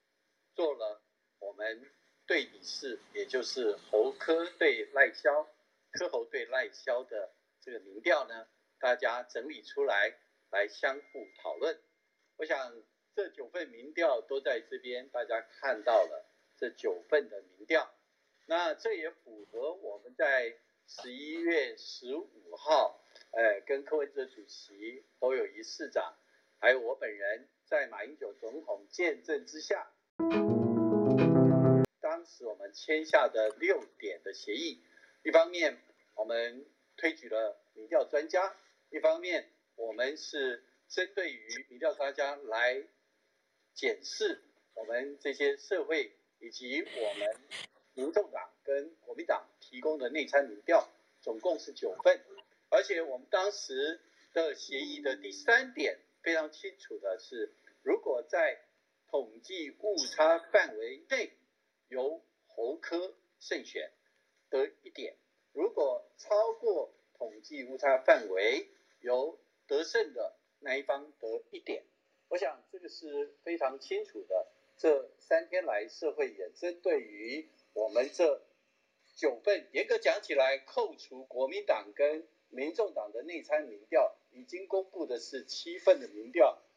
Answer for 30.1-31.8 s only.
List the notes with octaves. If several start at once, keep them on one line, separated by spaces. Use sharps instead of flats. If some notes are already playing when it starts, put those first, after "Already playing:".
E4
G#3
A#2
A#2
E4
G#3
C3
E3
C3
C3
C3